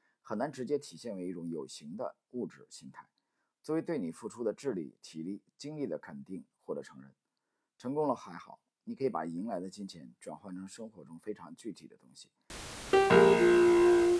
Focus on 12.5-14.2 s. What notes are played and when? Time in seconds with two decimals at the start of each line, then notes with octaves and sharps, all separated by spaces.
12.93 G4
13.10 A#1 G#3 G4 A#4
13.39 F4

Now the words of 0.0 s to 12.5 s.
很难直接体现为一种有形的物质形态，作为对你付出的智力、体力、精力的肯定或者承认。成功了还好，你可以把赢来的金钱转换成生活中非常具体的东西。